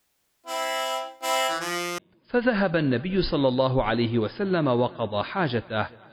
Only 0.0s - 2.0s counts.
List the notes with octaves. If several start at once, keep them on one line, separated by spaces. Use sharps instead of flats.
C4 E4
C4 E4
E3
F3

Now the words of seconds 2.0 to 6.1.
فذهب النبي صلى الله عليه وسلم وقضى حاجته